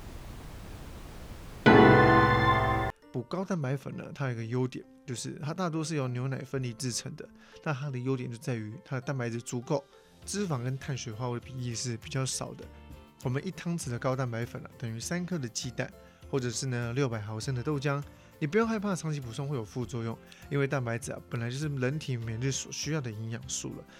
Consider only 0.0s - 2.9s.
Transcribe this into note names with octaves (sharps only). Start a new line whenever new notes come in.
C2 A2 G#3 A3 F#4 B4 C6 A6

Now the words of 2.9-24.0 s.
补高蛋白粉呢，它有一个优点，就是它大多是由牛奶分离制成的。那它的优点就在于它的蛋白质足够。脂肪跟碳水化合物的比例是比较少的。我们一汤匙的高蛋白粉啊，等于三克的鸡蛋，或者是呢六百毫升的豆浆。你不用害怕长期补充会有副作用，因为蛋白质啊本来就是人体每日所需要的营养素了，